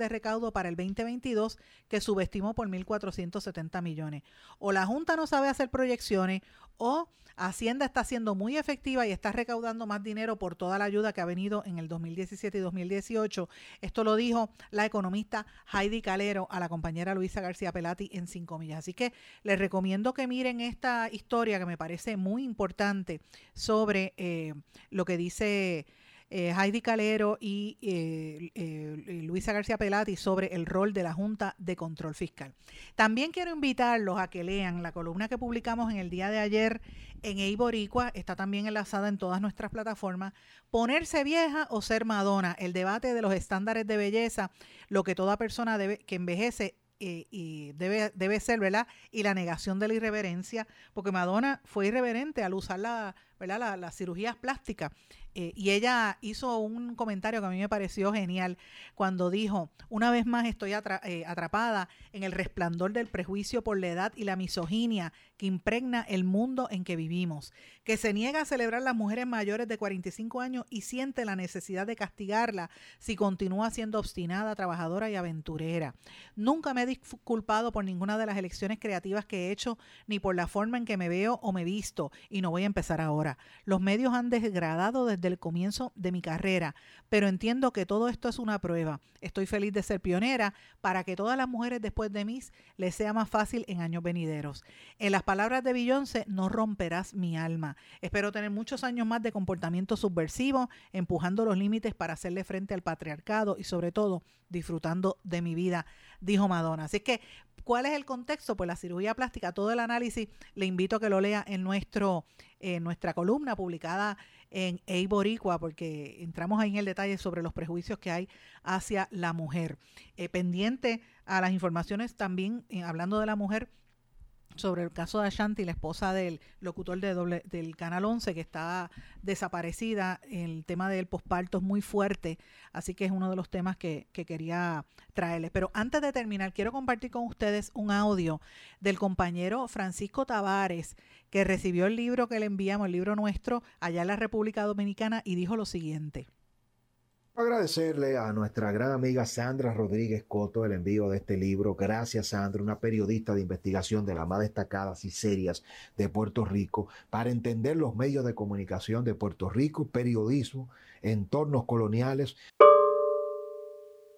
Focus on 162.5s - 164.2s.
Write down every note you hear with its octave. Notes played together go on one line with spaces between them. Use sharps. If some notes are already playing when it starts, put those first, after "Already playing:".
G#4 A4 D5 C6 D6